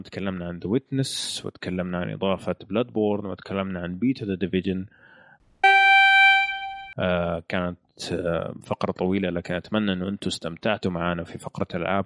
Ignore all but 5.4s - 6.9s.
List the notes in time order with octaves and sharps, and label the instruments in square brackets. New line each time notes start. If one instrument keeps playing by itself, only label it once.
[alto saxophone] G5